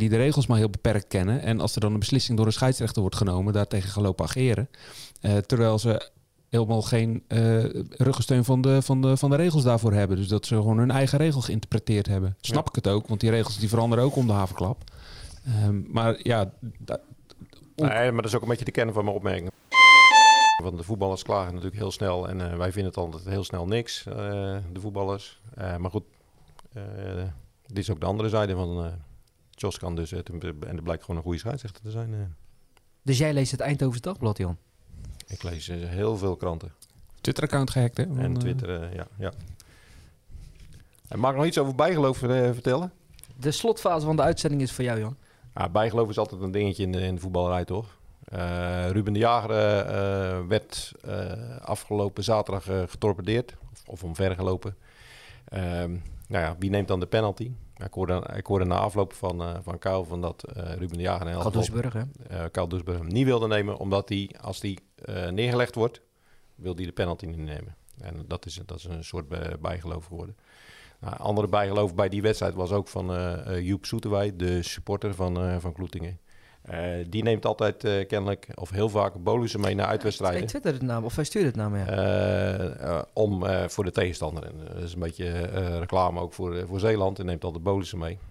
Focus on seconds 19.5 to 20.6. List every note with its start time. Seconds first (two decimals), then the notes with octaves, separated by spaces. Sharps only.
19.74 C6
20.13 A5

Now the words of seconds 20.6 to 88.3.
Want de voetballers klagen natuurlijk heel snel. En wij vinden het altijd heel snel niks, de voetballers. Maar goed, dit is ook de andere zijde van... eh Jos kan dus, eh, en het blijkt gewoon een goede scheidsrechter te zijn. eh. Dus jij leest het Eindhovense Dagblad, Jan? ik lees heel veel kranten. Twitter-account gehackt, hè? En Van, Twitter, ja. ja. En mag ik nog iets over bijgeloof vertellen? De slotfase van de uitzending is voor jou, Jan. Ja, bijgeloof is altijd een dingetje in de, in de voetballerij, toch? Eh, Ruben de Jager werd eh, afgelopen zaterdag eh, getorpedeerd. Of, of omvergelopen. Ehm nou ja, wie neemt dan de penalty? Ik hoorde, ik hoorde na afloop van, eh van Kuil van dat eh, Ruben de Jager en Kadusburg, hè? uh, Kuil Dusburg hem niet wilde nemen. Omdat hij, als die eh, neergelegd wordt, wil hij de penalty niet nemen. En dat is, dat is een soort bij- bijgeloof geworden. Nou, andere bijgeloof bij die wedstrijd was ook van eh, eh, Joep Soeterwij, de supporter van, eh, van Kloetingen. Eh, die neemt altijd eh, kennelijk, of heel vaak, bolussen mee naar Hij uitwedstrijden. twitterde het naam, of hij stuurde het naam, ja. Eh, eh, om eh, voor de tegenstander. En dat is een beetje eh, reclame ook voor, eh, voor Zeeland. En neemt altijd bolussen mee.